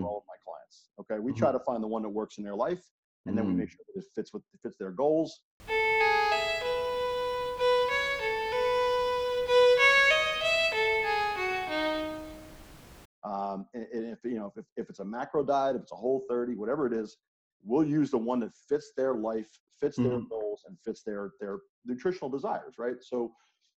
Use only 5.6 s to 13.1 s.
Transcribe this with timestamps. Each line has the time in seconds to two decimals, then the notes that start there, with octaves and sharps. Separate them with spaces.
5.69 A4
6.01 G#4
6.32 E5
6.63 B4
7.58 B4
7.90 C#5
8.21 A4
8.52 B4
9.47 B4
9.79 C#5
10.10 D#5
10.43 E5
10.74 A4
11.05 G#4
11.38 F#4
11.69 D#4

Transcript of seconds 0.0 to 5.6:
for all of my clients. Okay, we mm-hmm. try to find the one that works in their life, and mm. then we mm-hmm. make sure that it fits with it fits their goals.